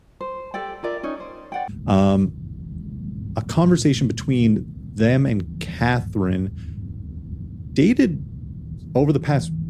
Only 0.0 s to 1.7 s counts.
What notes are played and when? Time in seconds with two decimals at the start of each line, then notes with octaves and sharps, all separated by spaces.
0.21 C5
0.54 G4 A4 D5 G5
0.83 F4 A#4 D5 E5
1.03 C#4 D#4 C#5
1.20 C5
1.52 D5 F#5 G5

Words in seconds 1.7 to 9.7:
Um a conversation between them and catherine dated over the past